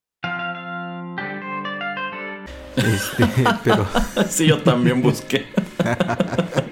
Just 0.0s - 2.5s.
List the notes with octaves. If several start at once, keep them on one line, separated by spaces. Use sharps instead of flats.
F3 C4 F5
F5
F5
D3 G3 D4 G4
C5
D5
F5
C5
G3 D4 A4